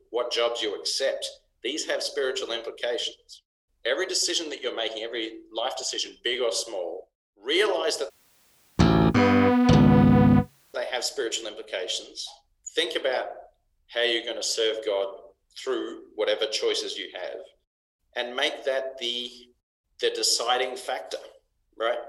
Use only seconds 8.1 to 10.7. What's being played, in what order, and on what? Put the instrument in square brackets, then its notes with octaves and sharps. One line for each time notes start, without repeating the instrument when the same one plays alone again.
[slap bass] A1 D2
[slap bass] G2 [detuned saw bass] B3
[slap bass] G#1 C#2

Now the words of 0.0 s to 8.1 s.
what jobs you accept, these have spiritual implications. Every decision that you're making, every life decision, big or small, realize that